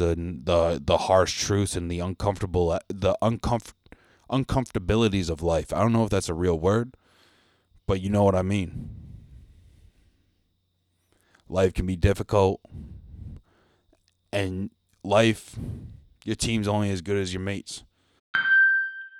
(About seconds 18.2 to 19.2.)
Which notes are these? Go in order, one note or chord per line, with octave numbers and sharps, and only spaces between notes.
G6